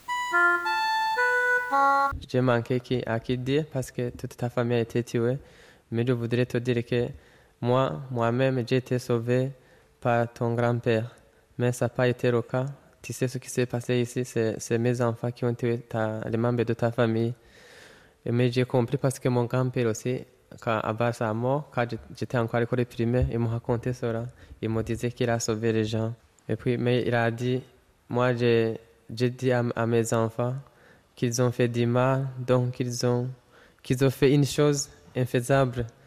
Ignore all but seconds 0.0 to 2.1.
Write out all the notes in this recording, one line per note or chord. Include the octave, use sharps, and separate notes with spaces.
B5
F4
A5
B4
C#4